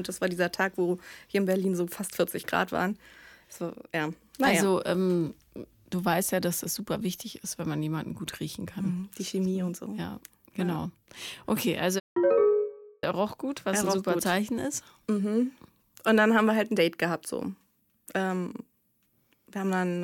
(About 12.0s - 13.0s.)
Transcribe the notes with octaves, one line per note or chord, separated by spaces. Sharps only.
F4
C#5
A#4
G#4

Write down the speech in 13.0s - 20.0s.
er roch gut, was Er ein super gut. Zeichen ist. Und dann haben wir halt ein Date gehabt so. Ähm, wir haben dann